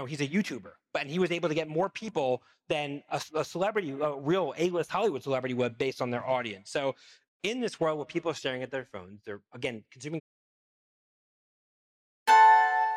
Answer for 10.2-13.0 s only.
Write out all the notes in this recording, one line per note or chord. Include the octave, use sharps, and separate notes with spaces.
A4 C5 F#5 A5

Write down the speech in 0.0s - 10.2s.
he's a YouTuber, but and he was able to get more people than a, a celebrity, a real A-list Hollywood celebrity would based on their audience. So in this world where people are staring at their phones, they're again consuming